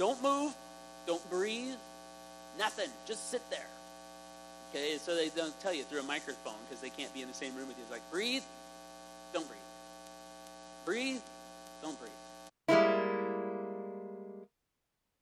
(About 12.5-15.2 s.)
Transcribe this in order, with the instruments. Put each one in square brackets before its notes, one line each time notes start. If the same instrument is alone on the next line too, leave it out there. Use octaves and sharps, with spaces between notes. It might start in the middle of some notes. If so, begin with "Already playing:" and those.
[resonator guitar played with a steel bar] G3 G#3 A#3 E4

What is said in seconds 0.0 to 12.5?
Don't move, don't breathe, nothing. Just sit there. Okay, so they don't tell you through a microphone because they can't be in the same room with you. It's like, breathe, don't breathe. Breathe, don't breathe.